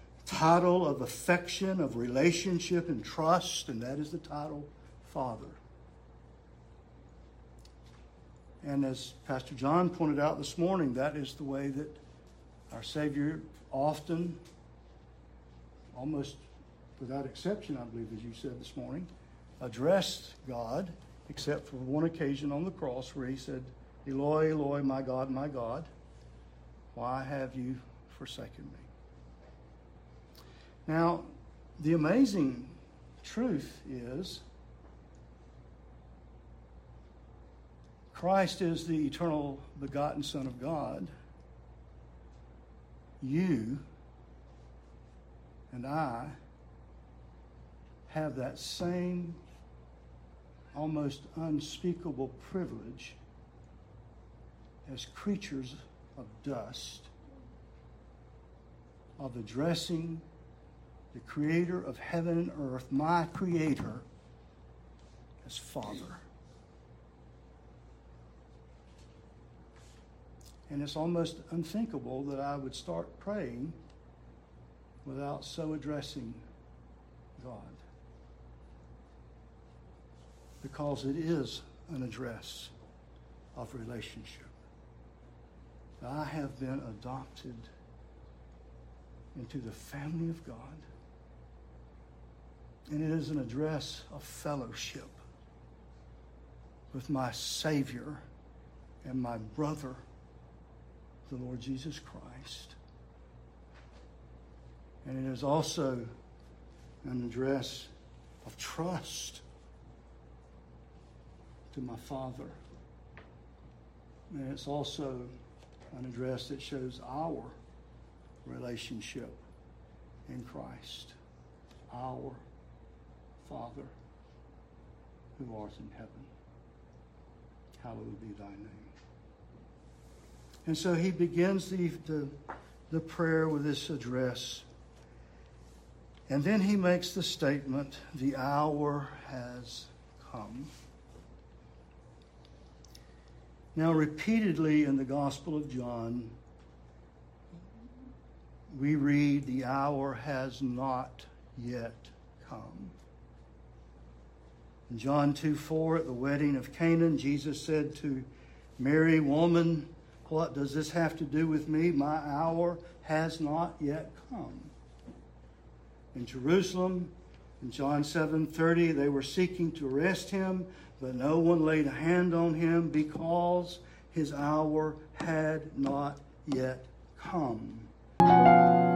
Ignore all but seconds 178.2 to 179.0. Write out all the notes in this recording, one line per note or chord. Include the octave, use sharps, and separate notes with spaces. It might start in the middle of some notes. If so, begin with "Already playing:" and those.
Already playing: B2 F3 C#4 G#5
F#5
B3
F5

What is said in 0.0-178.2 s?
title of affection, of relationship, and trust, and that is the title Father. And as Pastor John pointed out this morning, that is the way that our Savior often, almost without exception, I believe, as you said this morning, addressed God, except for one occasion on the cross where he said, Eloi, Eloi, my God, my God, why have you forsaken me? Now, the amazing truth is Christ is the eternal begotten Son of God. You and I have that same almost unspeakable privilege as creatures of dust of addressing the creator of heaven and earth, my creator, as Father. And it's almost unthinkable that I would start praying without so addressing God. Because it is an address of relationship. I have been adopted into the family of God. And it is an address of fellowship with my Savior and my brother the Lord Jesus Christ. And it is also an address of trust to my Father. And it's also an address that shows our relationship in Christ. Our Father who art in heaven. Hallowed be thy name. And so he begins the, the, the prayer with this address. And then he makes the statement, the hour has come. Now, repeatedly in the Gospel of John, we read, the hour has not yet come. In John 2 4, at the wedding of Canaan, Jesus said to Mary, Woman, what does this have to do with me? My hour has not yet come. In Jerusalem, in John 7:30, they were seeking to arrest him, but no one laid a hand on him because his hour had not yet come.